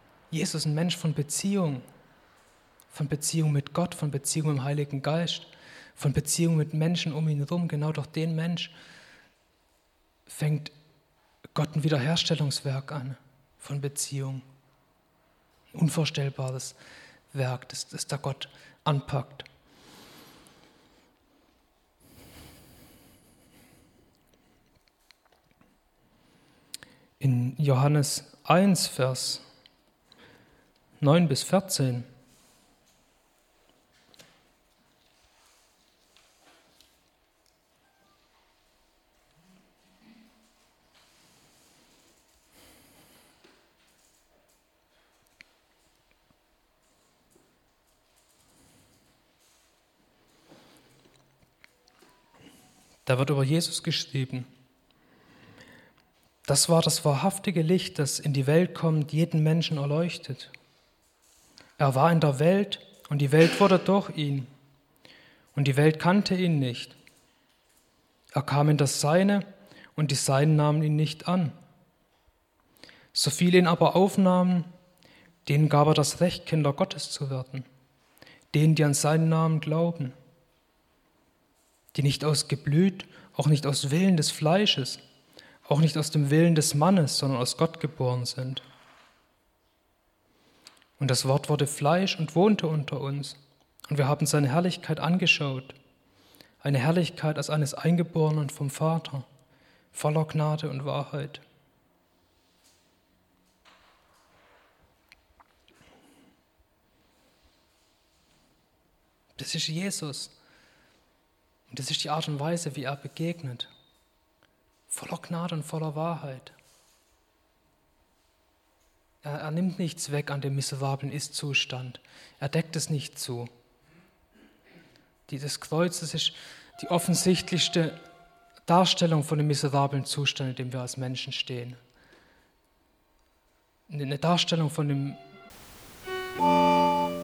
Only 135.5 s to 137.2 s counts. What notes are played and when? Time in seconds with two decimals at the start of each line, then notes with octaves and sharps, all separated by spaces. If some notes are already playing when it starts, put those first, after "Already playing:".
136.05 F#4
136.40 F2 D5 A5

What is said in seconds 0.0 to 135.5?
Jesus, ein Mensch von Beziehung, von Beziehung mit Gott, von Beziehung im Heiligen Geist, von Beziehung mit Menschen um ihn herum. Genau durch den Mensch fängt Gott ein Wiederherstellungswerk an von Beziehung. Unvorstellbares Werk, das, das da Gott anpackt. In Johannes 1, Vers 9 bis 14 Da wird über Jesus geschrieben. Das war das wahrhaftige Licht, das in die Welt kommt, jeden Menschen erleuchtet. Er war in der Welt und die Welt wurde durch ihn. Und die Welt kannte ihn nicht. Er kam in das Seine und die Seinen nahmen ihn nicht an. So viele ihn aber aufnahmen, denen gab er das Recht, Kinder Gottes zu werden, denen, die an seinen Namen glauben, die nicht aus Geblüt, auch nicht aus Willen des Fleisches, auch nicht aus dem Willen des Mannes, sondern aus Gott geboren sind. Und das Wort wurde Fleisch und wohnte unter uns, und wir haben seine Herrlichkeit angeschaut, eine Herrlichkeit als eines Eingeborenen vom Vater, voller Gnade und Wahrheit. Das ist Jesus. Und das ist die Art und Weise, wie er begegnet. Voller Gnade und voller Wahrheit. Er, er nimmt nichts weg an dem miserablen Ist-Zustand. Er deckt es nicht zu. Dieses Kreuz, das ist die offensichtlichste Darstellung von dem miserablen Zustand, in dem wir als Menschen stehen. Eine Darstellung von dem